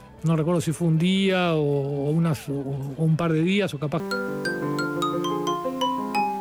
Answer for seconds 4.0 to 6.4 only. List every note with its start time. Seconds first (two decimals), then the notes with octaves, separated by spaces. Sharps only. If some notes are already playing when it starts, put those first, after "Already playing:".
Already playing: G3
4.11 B3 F6
4.28 D3
4.45 F3 G6
4.62 D3
4.79 F3 F6
4.96 F3
5.02 D#6
5.13 F3
5.24 C6
5.30 G#4
5.47 F4 C6
5.64 C4
5.81 C4 B5
5.98 G#3
6.15 G3 G#5